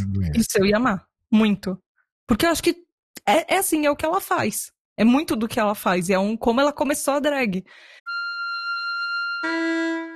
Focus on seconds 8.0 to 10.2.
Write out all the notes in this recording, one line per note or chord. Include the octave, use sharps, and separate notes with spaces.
F6
E4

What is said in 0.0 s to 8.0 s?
inglês. Isso eu ia amar. Muito. Porque eu acho que é, é assim, é o que ela faz. É muito do que ela faz. E é um como ela começou a drag.